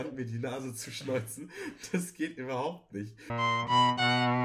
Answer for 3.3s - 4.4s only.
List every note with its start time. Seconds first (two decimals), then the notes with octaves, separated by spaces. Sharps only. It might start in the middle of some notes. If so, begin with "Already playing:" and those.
Already playing: A#2
3.39 C6
3.68 B2 B5
3.99 B2 F#5